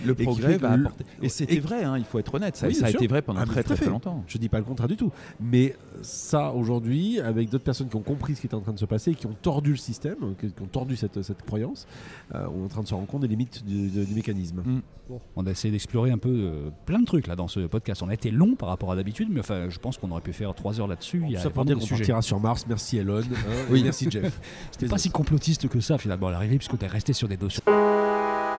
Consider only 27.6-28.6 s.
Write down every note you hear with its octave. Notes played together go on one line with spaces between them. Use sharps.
G#3 E4 G4 B4 D#5 G#5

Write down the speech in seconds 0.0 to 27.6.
Le progrès va et c'était et- vrai, hein, il faut être honnête, ça, Oui, ça a été vrai pendant Ah, très très, longtemps. Je dis pas le contraire du tout. Mais ça, aujourd'hui, avec d'autres personnes qui ont compris ce qui était en train de se passer, qui ont tordu le système, qui ont tordu cette, cette croyance, euh, on est en train de se rendre compte des limites du, du- du mécanisme. Mm. On a essayé d'explorer un peu euh, plein de trucs là dans ce podcast. On a été long par rapport à d'habitude, mais enfin, je pense qu'on aurait pu faire trois heures là-dessus. Ça pour dire qu'on partira sur Mars. Merci Elon. hein, Oui. et merci Jeff. C'était pas si complotiste que ça finalement à l'arrivée, puisqu'on est resté sur des notions.